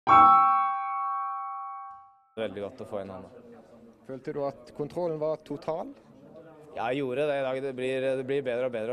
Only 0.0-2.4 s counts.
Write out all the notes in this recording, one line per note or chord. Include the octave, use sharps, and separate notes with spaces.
G5 C#6 E6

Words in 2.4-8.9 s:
det veldig godt å få inn han. Følte du at kontrollen var total? Ja, jeg gjorde det i dag. Det blir, det blir, bedre og bedre.